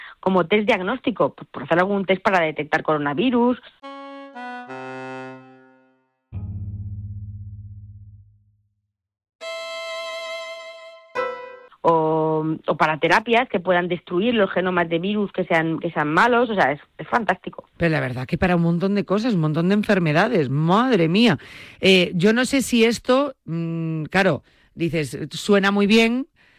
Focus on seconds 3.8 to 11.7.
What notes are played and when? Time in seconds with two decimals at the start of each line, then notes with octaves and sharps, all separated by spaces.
3.83 C#4
4.35 B3
4.69 C3
6.32 G#1 F2 G#2
9.41 E5 C6
11.15 B4 C5 E6